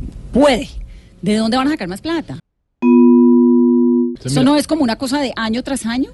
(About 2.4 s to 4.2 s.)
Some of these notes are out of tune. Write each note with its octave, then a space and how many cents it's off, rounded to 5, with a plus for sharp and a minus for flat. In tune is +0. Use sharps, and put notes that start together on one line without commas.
B3 -10 F4 +0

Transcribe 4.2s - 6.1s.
Sí, Eso mira. no es como una cosa de año tras año.